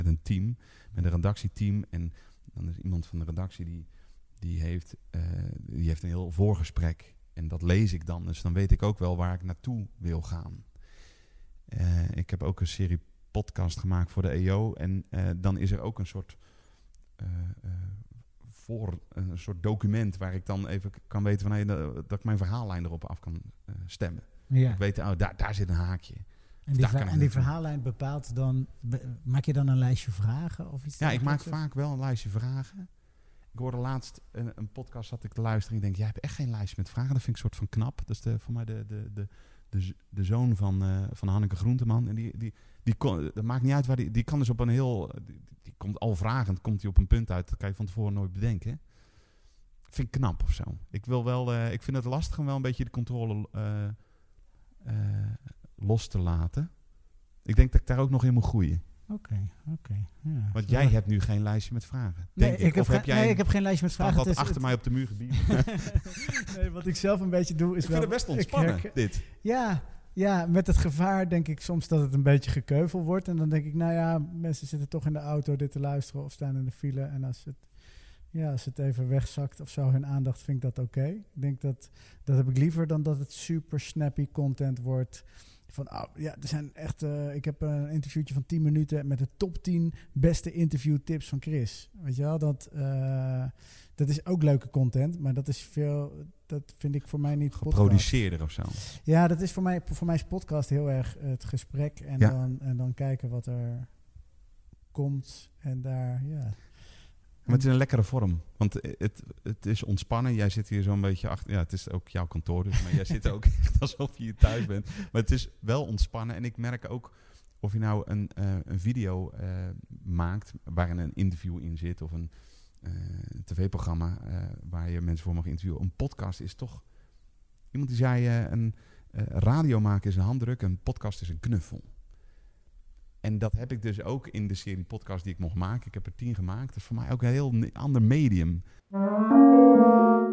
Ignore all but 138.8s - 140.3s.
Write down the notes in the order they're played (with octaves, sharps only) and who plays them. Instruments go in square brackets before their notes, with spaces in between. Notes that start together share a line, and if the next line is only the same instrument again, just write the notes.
[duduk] G3
G#3
A3
[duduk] A#3 [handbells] C#4
[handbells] B4
[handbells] A3 [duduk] A#3
[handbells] F#4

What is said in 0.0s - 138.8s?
een team, met een redactieteam. En dan is iemand van de redactie die, die, heeft, die heeft een heel voorgesprek en dat lees ik dan. Dus dan weet ik ook wel waar ik naartoe wil gaan. Ik heb ook een serie podcast gemaakt voor de EO en eh, dan is er ook een soort... eh, eh, voor een soort document waar ik dan even kan weten van hey, dat dat ik mijn verhaallijn erop af kan stemmen. Ja. Ik weet, oh, daar, daar zit een haakje. En die, ver- en verhaallijn bepaalt dan... be- maak je dan een lijstje vragen of iets Ja, ik maak vaak wel een lijstje vragen. Ik hoorde laatst een, een podcast zat ik te luisteren. En ik denk, jij hebt echt geen lijstje met vragen. Dat vind ik een soort van knap. Dat is de, voor mij de, de, de, de, de zoon van, eh, van Hanneke Groenteman. En die, die, die kon, dat maakt niet uit waar die... Die kan dus op een heel... Die, komt al vragend, komt hij op een punt uit. Dat kan je van tevoren nooit bedenken. Vind ik knap of zo. Ik wil wel... eh, ik vind het lastig om wel een beetje de controle eh, los te laten. Ik denk dat ik daar ook nog in moet groeien. Oké, oké. ja. Want jij hebt nu geen lijstje met vragen. Nee, denk ik, heb Of heb jij nee, ik heb geen lijstje met vragen. dat Het achter mij op de muur gebied? het- nee, wat ik zelf een beetje doe is ik wel... vind het best ontspannen, herken- dit. Ja, ja, met het gevaar denk ik soms dat het een beetje gekeuvel wordt. En dan denk ik, nou ja, mensen zitten toch in de auto dit te luisteren of staan in de file. En als het, ja, als het even wegzakt of zo, hun aandacht, vind ik dat oké. Ik denk dat, dat heb ik liever dan dat het super snappy content wordt. Van, oh, ja, er zijn echt, eh, ik heb een interviewtje van 10 minuten met de top 10 beste interviewtips van Chris. Weet je wel, dat, eh, dat is ook leuke content, maar dat is veel, dat vind ik voor mij niet podcast. Geproduceerder of zo. Ja, dat is voor mij, voor mij is podcast heel erg het gesprek en, Ja. dan, en dan kijken wat er komt en daar, ja. Maar het is een lekkere vorm. Want het, het is ontspannen. Jij zit hier zo'n beetje achter. Ja, het is ook jouw kantoor. Dus, maar jij zit ook echt alsof je hier thuis bent. Maar het is wel ontspannen. En ik merk ook of je nou een, eh, een video eh, maakt waarin een interview in zit. Of een eh, tv-programma waar je mensen voor mag interviewen. Een podcast is toch... Iemand die zei, een radio maken is een handdruk. Een podcast is een knuffel. En dat heb ik dus ook in de serie podcast die ik mocht maken. Ik heb er tien gemaakt. Dat is voor mij ook een heel ander medium.